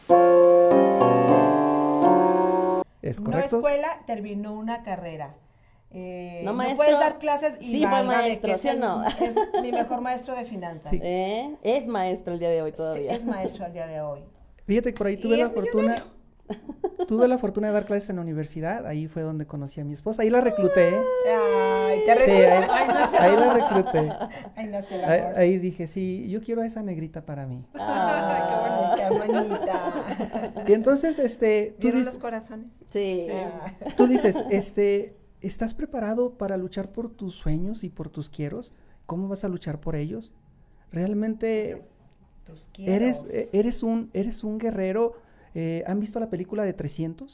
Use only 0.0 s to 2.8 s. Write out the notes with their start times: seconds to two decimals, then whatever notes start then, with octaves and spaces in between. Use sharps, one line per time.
0.09 F3 F4 A4 C#5
0.71 G3 C#4 A4 D#5
1.00 B2 C#5 A5 C6
1.28 D3 G#4 C5 E5
2.02 F#3 D#4 F4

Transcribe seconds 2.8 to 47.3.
¿Es no correcto? escuela, terminó una carrera. Eh, No, no, maestro. puedes dar clases y Sí, válgame, maestro, que es ¿sí o el- no? Es mi mejor maestro de finanzas. Sí. ¿Eh? Es maestro el día de hoy Sí, todavía. es maestro al día de hoy. Fíjate que por ahí tuve la fortuna, tuve la fortuna de dar clases en la universidad, ahí fue donde conocí a mi esposa, ahí la recluté. Ay, te Sí, re- ahí, Ay, no sé. ahí la recluté. Ay, el Ahí, ahí dije, sí, yo quiero a esa negrita para mí. Qué bonita. Y entonces, este, tú, ¿Vieron dices- los corazones? sí. Ah. tú dices, este, ¿estás preparado para luchar por tus sueños y por tus quieros? ¿Cómo vas a luchar por ellos? Realmente Tus eres, eh, eres, un, eres un guerrero. Eh, ¿Han visto la película de 300?